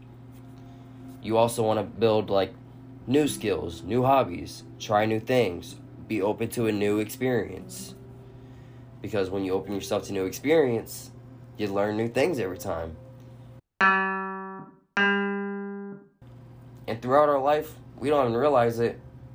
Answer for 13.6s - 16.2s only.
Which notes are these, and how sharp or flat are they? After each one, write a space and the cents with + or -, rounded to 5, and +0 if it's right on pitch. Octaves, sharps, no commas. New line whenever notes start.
G3 -45
G3 +30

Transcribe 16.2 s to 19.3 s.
And throughout our life, we don't even realize it,